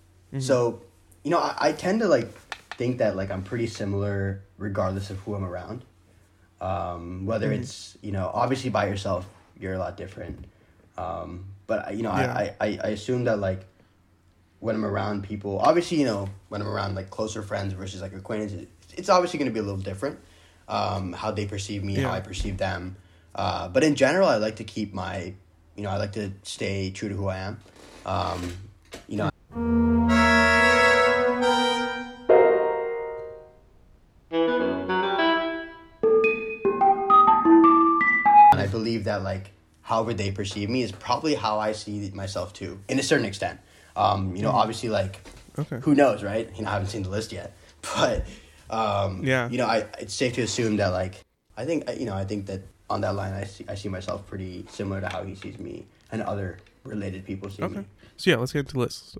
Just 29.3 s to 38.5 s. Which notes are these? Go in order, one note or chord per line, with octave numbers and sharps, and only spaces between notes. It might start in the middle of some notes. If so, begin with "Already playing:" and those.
E2 A#3
A#4 C#5 E5
B3
A#4 G5
F#4 G4 A#4 C5 D#5 F5
E3
B3
F#2
F#3
G3
E4
A4
D#7
G4
G5
D#6
A5
E4
D6
B6
G#5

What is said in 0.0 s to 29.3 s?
mm-hmm. So, you know, I, I, tend to like think that like I'm pretty similar regardless of who I'm around. Um, whether mm-hmm. it's you know obviously by yourself you're a lot different, um, but you know yeah. I, I I assume that like when I'm around people, obviously you know when I'm around like closer friends versus like acquaintances, it's obviously going to be a little different um, how they perceive me, yeah. how I perceive them. Uh, but in general, I like to keep my, you know, I like to stay true to who I am. Um, you know, mm-hmm.